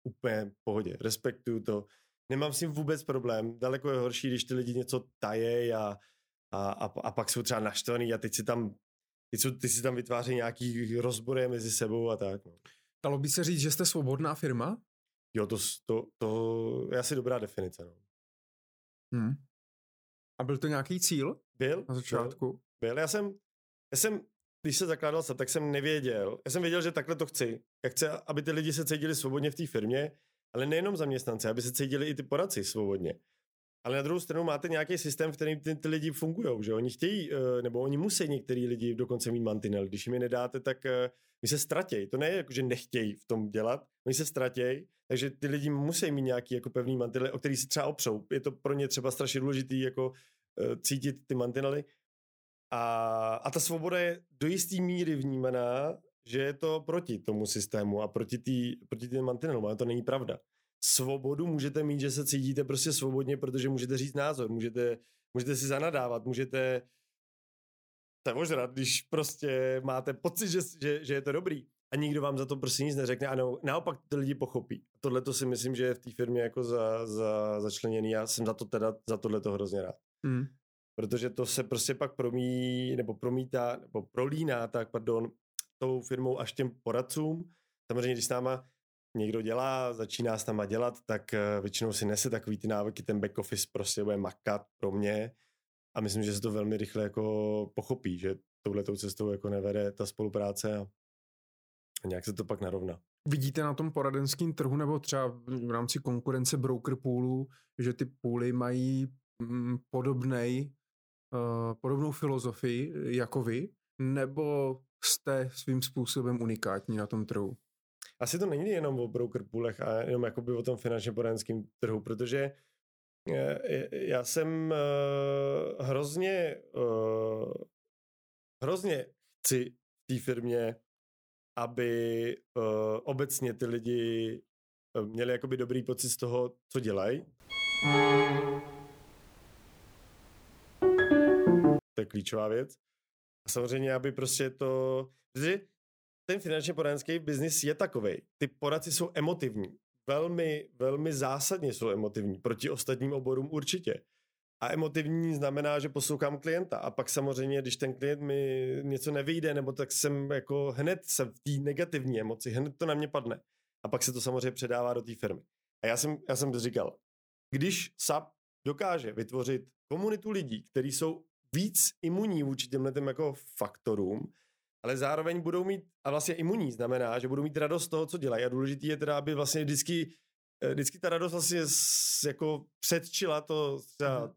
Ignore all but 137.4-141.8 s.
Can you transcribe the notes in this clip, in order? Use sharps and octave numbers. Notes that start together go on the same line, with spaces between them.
C#6
D3 G#4 A4
F#4
G#6
D4
F#4
F3
D3